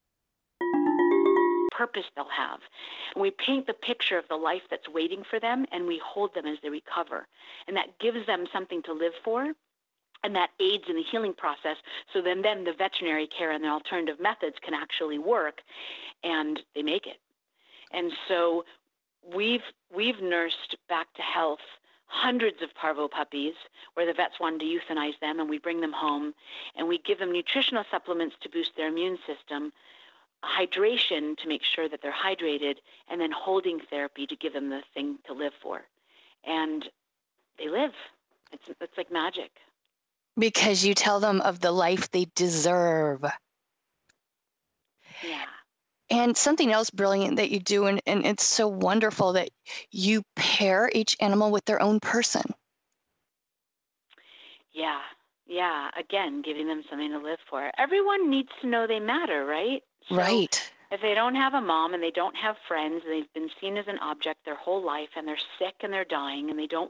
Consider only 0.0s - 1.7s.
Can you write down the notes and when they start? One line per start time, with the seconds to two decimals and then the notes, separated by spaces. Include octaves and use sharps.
0.61 F4
0.74 D4
0.86 D#4
0.99 F4
1.11 G4
1.26 G4
1.36 F4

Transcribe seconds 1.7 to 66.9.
purpose they'll have. And we paint the picture of the life that's waiting for them and we hold them as they recover. And that gives them something to live for and that aids in the healing process. So then, then the veterinary care and the alternative methods can actually work, and they make it. And so we've we've nursed back to health hundreds of parvo puppies where the vets wanted to euthanize them, and we bring them home, and we give them nutritional supplements to boost their immune system. Hydration to make sure that they're hydrated, and then holding therapy to give them the thing to live for. And they live. It's, it's like magic because you tell them of the life they deserve. Yeah. And something else brilliant that you do, and, and it's so wonderful that you pair each animal with their own person. Yeah, yeah. Again, giving them something to live for. Everyone needs to know they matter, right? So right. If they don't have a mom and they don't have friends, and they've been seen as an object their whole life, and they're sick and they're dying and they don't